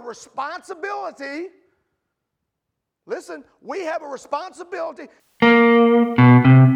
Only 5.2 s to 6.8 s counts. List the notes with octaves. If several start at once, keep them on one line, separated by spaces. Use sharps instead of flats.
A#3
B2
C3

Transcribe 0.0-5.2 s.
responsibility. Listen, we have a responsibility